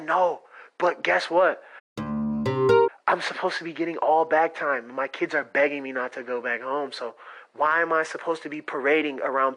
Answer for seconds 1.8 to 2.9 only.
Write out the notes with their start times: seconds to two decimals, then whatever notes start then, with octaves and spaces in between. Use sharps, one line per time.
1.97 D2
2.46 C3
2.69 A#4